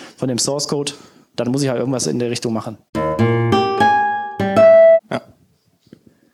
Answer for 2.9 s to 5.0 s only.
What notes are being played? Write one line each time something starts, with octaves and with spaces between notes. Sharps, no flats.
D#2
A#2
G4
G#5
G3
E5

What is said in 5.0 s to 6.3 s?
Ja.